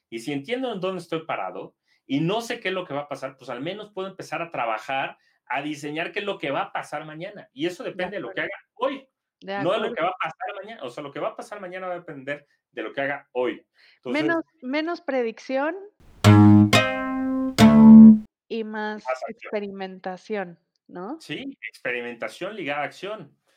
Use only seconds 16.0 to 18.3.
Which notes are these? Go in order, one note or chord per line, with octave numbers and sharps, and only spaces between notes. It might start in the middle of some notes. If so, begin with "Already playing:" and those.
G#2
C4 D#5
D2 A3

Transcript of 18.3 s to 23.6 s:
y más experimentación, ¿no? Sí, experimentación ligada a acción.